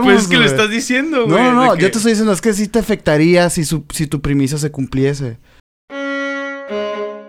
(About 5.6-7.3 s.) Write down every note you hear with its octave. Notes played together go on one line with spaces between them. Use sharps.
C#4
G#3